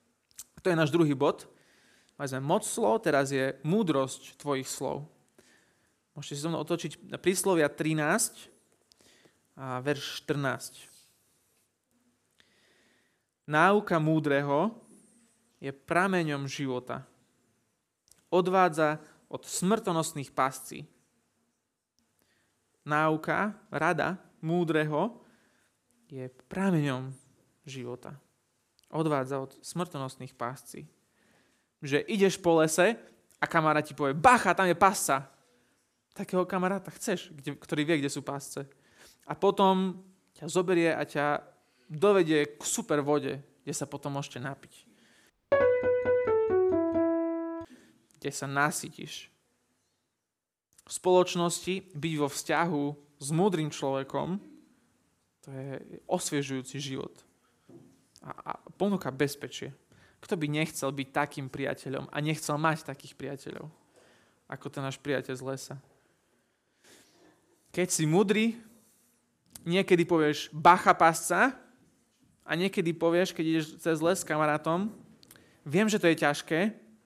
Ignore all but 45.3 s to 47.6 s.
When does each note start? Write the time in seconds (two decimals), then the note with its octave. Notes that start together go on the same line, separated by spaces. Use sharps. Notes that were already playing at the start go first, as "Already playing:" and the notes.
45.52 C#5
45.60 B4
45.83 B4
46.05 B4
46.27 A4
46.50 F#4
46.72 E4
46.94 E4